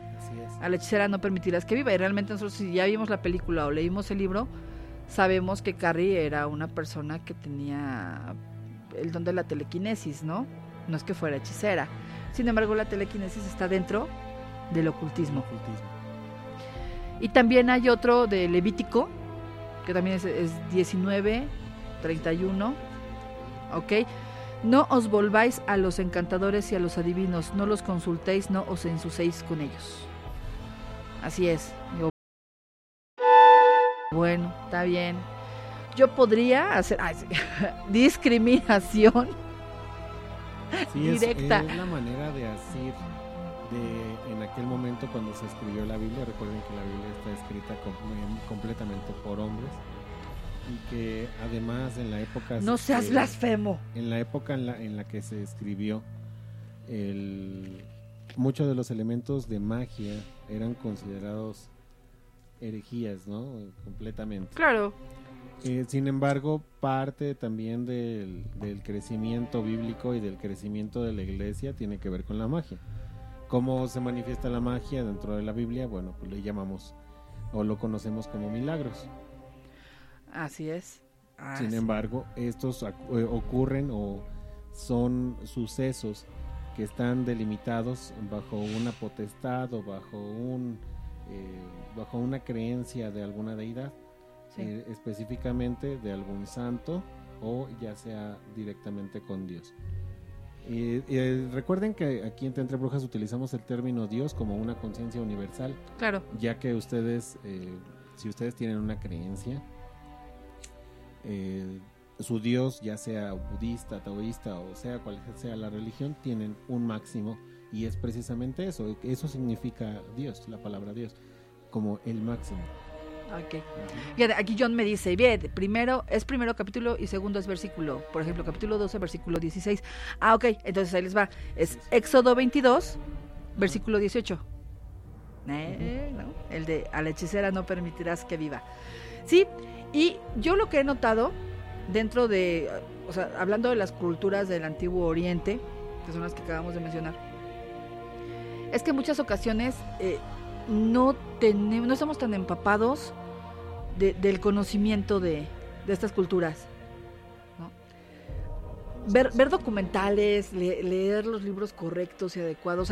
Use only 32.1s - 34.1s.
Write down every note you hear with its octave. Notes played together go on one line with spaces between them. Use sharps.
B4 A5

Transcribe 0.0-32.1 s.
Así es. A la hechicera no permitirás que viva. Y realmente nosotros si ya vimos la película o leímos el libro, sabemos que Carrie era una persona que tenía el don de la telequinesis, ¿no? No es que fuera hechicera. Sin embargo, la telequinesis está dentro del ocultismo. Ocultismo. Y también hay otro de Levítico, que también es, es 19, 31. ¿Ok? No os volváis a los encantadores y a los adivinos, no los consultéis, no os ensucéis con ellos. Así es. Digo,